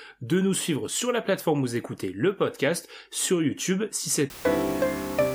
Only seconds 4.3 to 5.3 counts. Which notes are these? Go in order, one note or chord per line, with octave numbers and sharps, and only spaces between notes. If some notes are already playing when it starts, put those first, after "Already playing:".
D#2 D3 G3 C4 E4 B4
C5
C3 D5